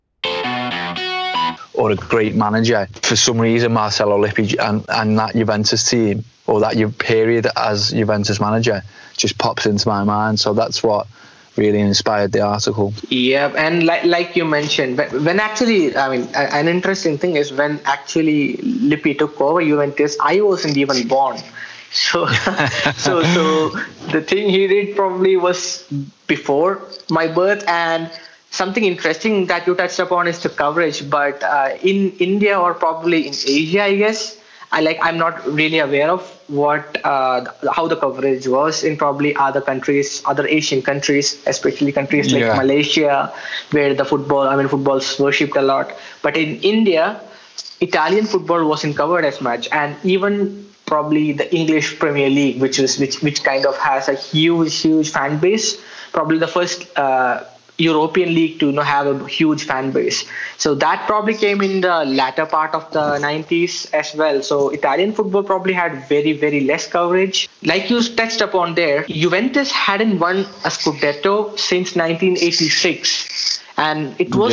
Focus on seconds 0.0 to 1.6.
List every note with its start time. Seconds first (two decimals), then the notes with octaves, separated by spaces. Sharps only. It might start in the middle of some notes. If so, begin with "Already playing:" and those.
0.25 A4 C5
0.44 B2
0.71 F2
0.97 F#4
1.35 E2 B5